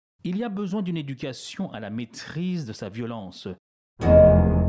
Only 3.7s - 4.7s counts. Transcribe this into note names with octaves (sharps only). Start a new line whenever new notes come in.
F1 E2 D#3 G#3 F#4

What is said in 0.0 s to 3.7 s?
Il y a besoin d'une éducation à la maîtrise de sa violence,